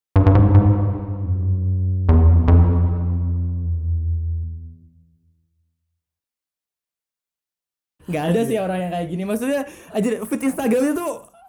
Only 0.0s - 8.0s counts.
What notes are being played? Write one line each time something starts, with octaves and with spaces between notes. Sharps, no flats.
G2
G2
G#2
G#2
G2
F2
F#2
E2
F2
F2
E2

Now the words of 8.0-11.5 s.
nggak ada sih orang yang kayak gini. Maksudnya anjir feed Instagramnya tuh